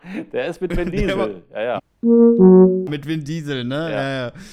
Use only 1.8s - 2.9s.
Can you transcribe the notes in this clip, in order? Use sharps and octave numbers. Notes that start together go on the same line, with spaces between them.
A#3
F#3